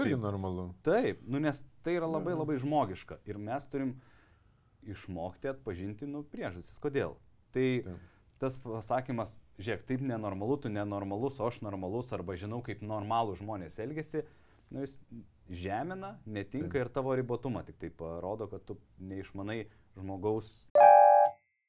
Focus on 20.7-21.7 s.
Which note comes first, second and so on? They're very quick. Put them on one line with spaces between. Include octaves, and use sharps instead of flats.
D5 F5 G#5 G5